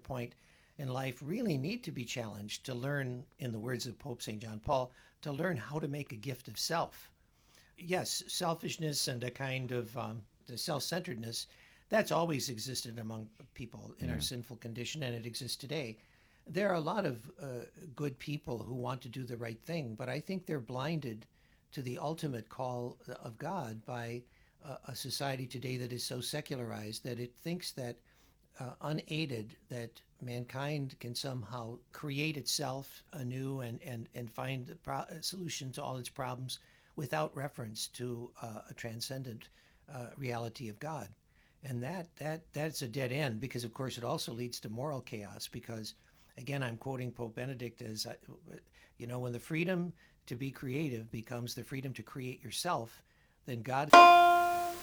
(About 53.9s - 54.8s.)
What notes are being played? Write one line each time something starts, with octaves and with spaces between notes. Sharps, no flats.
F4